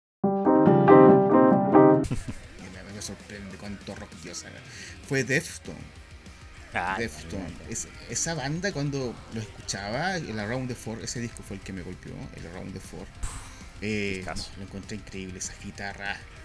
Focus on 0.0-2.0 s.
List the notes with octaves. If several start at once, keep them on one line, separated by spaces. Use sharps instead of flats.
G3
C4 D#4 G4
D#3
C#3 F3 G3
D#3 G3 C4 D#4 G4
A#2
C3 G3
A#2 C4 D#4 G4
C3 G3
C#3
C3 D#3 C4 D#4 G4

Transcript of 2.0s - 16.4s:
Y me, me sorprende cuánto rock dio esa. Fue Deftones. Ah, Deftones. Es- esa banda cuando lo escuchaba, el Around the Four, ese disco fue el que me golpeó, el Around the Four. Eh, lo encontré increíble, esa guitarra